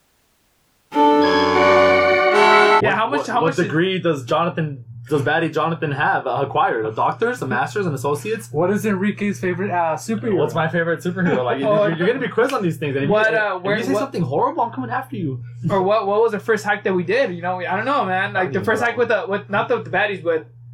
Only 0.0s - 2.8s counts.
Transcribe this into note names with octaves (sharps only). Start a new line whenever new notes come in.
D4 A4
F#2 G#6
F#4 D5 F#5
G#3 E5 A5